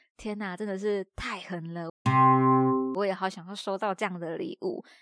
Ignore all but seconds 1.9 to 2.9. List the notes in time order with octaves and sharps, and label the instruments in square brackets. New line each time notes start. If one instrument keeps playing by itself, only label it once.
[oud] C3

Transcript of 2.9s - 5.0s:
我也好想要收到这样的礼物。